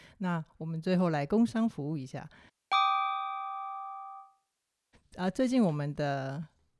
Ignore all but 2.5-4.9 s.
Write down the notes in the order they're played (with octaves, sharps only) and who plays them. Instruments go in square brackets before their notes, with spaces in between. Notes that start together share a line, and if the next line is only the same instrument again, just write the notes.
[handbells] G5 D6 D#6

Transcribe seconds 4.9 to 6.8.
啊，最近我们的